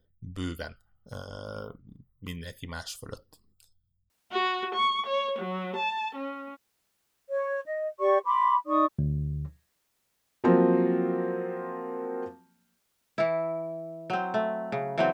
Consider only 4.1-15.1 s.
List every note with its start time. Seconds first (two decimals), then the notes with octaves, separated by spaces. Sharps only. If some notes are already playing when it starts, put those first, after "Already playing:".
4.32 F#4
4.75 C#6
5.06 C#5
5.39 F#3
5.76 A5
6.15 C#4
7.30 C#5
7.67 D#5
7.99 G4 D5 C#6
8.25 B5 C6 D6
8.67 D#4 D5 C#6 D#6
8.99 D2
10.44 F3 F#3 A#3 C4 F4
13.18 E3 E4
14.10 F#3 C4
14.34 A3
14.72 C#3
14.98 E3 F#3 C4